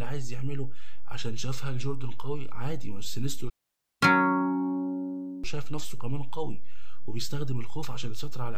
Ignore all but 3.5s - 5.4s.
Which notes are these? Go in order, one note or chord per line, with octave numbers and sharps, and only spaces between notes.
F#3 C#4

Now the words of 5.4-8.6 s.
شاف نفسه كمان قوي وبيستخدم الخوف عشان يسيطر على